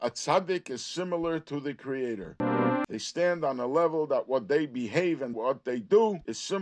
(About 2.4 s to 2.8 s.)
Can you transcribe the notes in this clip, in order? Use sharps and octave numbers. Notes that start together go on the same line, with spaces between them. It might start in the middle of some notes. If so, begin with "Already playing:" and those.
Already playing: B2 G3 A#3 C4 D4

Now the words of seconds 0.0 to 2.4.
A tzaddik is similar to the Creator.